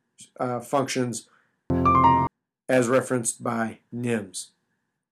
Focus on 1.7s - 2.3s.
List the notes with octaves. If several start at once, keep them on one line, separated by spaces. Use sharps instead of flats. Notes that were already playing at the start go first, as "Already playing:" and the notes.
Already playing: F2 C3 F3
D6
C6
A#5